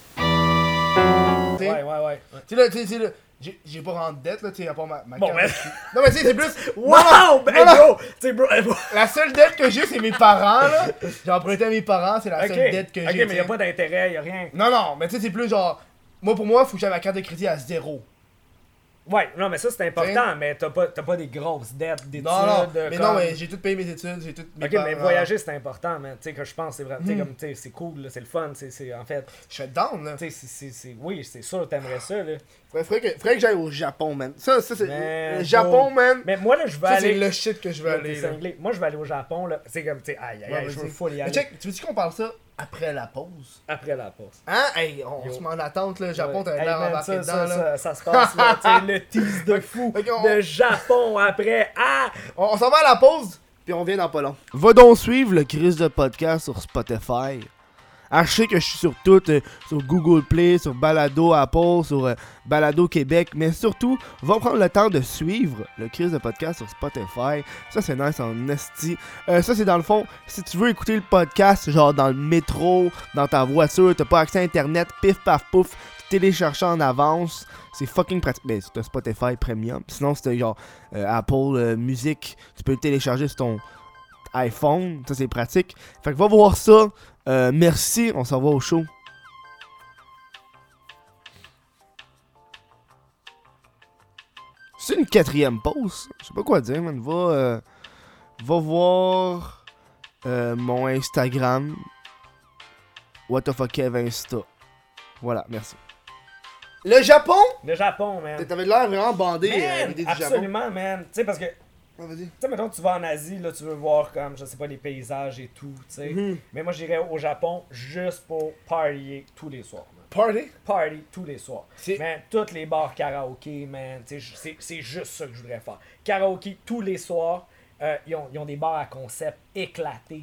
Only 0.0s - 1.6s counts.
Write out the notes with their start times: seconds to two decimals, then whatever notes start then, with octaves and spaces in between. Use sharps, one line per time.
0.18 E2 D5 B5 D6
0.96 F2 F#3 F#4 E5
1.27 C#4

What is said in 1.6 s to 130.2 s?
Ouais, ouais, ouais. Tu sais, là, tu sais, là, j'ai j'ai pas rendu de dette, là, tu sais, à part ma, ma Bon, carte crédit. Non, mais tu sais, c'est plus. Wow! Non, Ben, non, bro! Tu sais, bro, bro. La seule dette que j'ai, c'est mes parents, là. J'ai emprunté à mes parents, c'est la Ok, seule dette que ok, j'ai. mais tu y a pas d'intérêt, y a rien. Non, non, mais tu sais, c'est plus genre. Moi, pour moi, faut que j'aie ma carte de crédit à zéro. Ouais, non, mais ça, c'est important, mais t'as pas, t'as pas des grosses dettes d'études. Non, non, mais comme- non, mais j'ai tout payé mes études, j'ai tout. mes Ok, mais voyager c'est important, man. Tu sais, que je pense, c'est vrai. Tu sais, Mm. comme, tu sais, c'est cool, c'est le fun, c'est, en fait. Je suis down, là. Tu sais, oui, c'est sûr, t'aimerais ça, là. Faudrait, faudrait que, faudrait que j'aille au Japon, man. Ça, ça c'est. Japon, bro. man. Mais moi, là, je veux Ça, c'est aller. le shit que je veux aller. là. Moi, je veux aller au Japon, là. C'est comme, tu sais, aïe, aïe, Ouais, aïe, je veux full y Mais aller. check, tu veux-tu qu'on parle ça? Après la pause? Après la pause. Hein? Hey, on Yo. se met en attente, là. Japon, t'as l'air embarqué ça, dedans, ça, là. ça, ça se passe, là. Le tease de fou. On- De Japon après. Ah! On, on s'en va à la pause, puis on vient dans pas long. Va donc suivre le Chris de podcast sur Spotify. Sais que je suis sur tout, euh, sur Google Play, sur Balado Apple, sur euh, Balado Québec, mais surtout, va prendre le temps de suivre le Chris de podcast sur Spotify. Ça, c'est nice en esti. Euh, ça, c'est dans le fond, si tu veux écouter le podcast, genre dans le métro, dans ta voiture, t'as pas accès à Internet, pif paf pouf, ça en avance. C'est fucking pratique. Mais c'est Spotify Premium. Sinon, c'est genre Apple Music. Tu peux le télécharger sur ton iPhone. Ça, c'est pratique. Fait que va voir ça. Euh, merci. On s'en va au show. C'est une quatrième pause. Je sais pas quoi dire, man. Va, euh, va voir euh, mon Instagram. What the fuck Insta. Voilà, merci. Le Japon? Le Japon, man. T'avais l'air vraiment bandé Man, euh, à l'idée du Japon. absolument, man. Tu sais, parce que, tu sais, mettons, tu vas en Asie, là, tu veux voir, comme, je sais pas, les paysages et tout, tu sais. Mhm. Mais moi, j'irais au Japon juste pour partier tous les soirs, man. Party? Party tous les soirs. Man, tous les bars karaoké, man. C'est juste ça que je voudrais faire. Karaoké tous les soirs. Euh, ils, ont, ils ont des bars à concept éclatés.